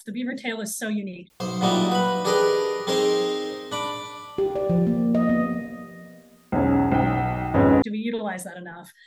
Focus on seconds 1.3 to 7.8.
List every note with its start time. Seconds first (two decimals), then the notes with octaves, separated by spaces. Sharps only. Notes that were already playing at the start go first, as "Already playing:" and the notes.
1.40 B1 C5
1.61 A#2 F#3 G3 D#4 E4
1.91 B4 B5
2.25 D4 G4 G#4 A#4 B4 D#5
2.87 C4 D#4 G#4 A#4 C5
3.72 D4 B5 D6
4.38 G4
4.56 D5
4.70 F3
4.87 A#3
5.15 D#5
5.29 B3
6.52 B1 E2 C#4
6.92 B1 G5
7.54 F2 G#2 B3 C#4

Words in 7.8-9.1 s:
Do we utilize that enough?